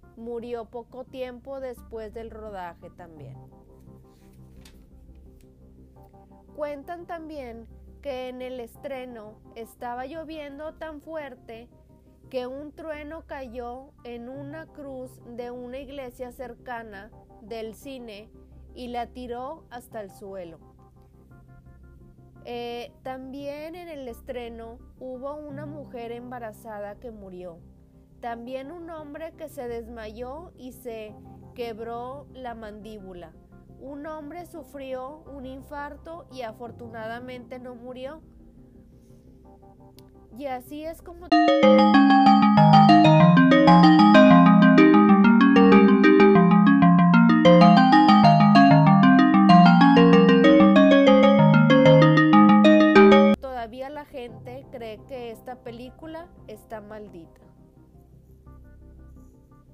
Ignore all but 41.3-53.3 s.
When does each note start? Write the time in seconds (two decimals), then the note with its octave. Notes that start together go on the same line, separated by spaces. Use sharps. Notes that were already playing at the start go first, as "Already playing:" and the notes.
41.32 D#4 F5
41.48 D#4 C#5
41.63 G#3 C5
41.78 G#3 G#5
41.94 C#4 G5
42.10 C#4 G5
42.26 G#3 G5
42.42 G#3
42.57 D#3 G#5
42.73 G#3 G5
42.89 D#4 F5
43.04 D#3 D#5
43.20 F3
43.37 C4
43.51 D#4 C#5
43.67 F3 G#5
43.83 D#4 G5
43.99 G#3 G#5
44.14 C4 D#5
44.31 F3
44.46 G#3
44.62 C4
44.78 D#4 G4
44.94 G#3
45.09 G3
45.24 A#3
45.41 C#4
45.56 G3 A#4
45.72 G#3 G4
45.88 C4
46.04 D#4 G4
46.20 G#3 G4
46.35 F3
46.51 G#3
46.67 C#4
46.82 F3
46.99 F3
47.14 A#3
47.29 D#4
47.45 F3 C5
47.61 G#3 F5
47.77 C4 G5
47.92 D#4 G#5
48.08 G#3 G5
48.23 D#3 F5
48.40 G#3
48.55 C#4 F5
48.71 D#3
48.87 G3
49.03 C4
49.19 D#4
49.34 G3
49.49 F3 F5
49.66 A#3 G5
49.81 C#4 G#5
49.97 F3 A#4
50.13 G3 A#4
50.29 C4 A#4
50.44 D#4 C#5
50.60 G3
50.76 C#4 D#5
50.91 C#4 C#5
51.07 G#3 C5
51.23 G#3 C#5
51.39 D#3
51.54 A#3
51.70 C#4 C5
51.85 D#3 C5
52.02 D#4
52.17 D#4
52.33 G#3
52.49 G#3
52.64 D#4 D#5
52.80 D#4
52.95 G#3 G4
53.12 G#3 C#5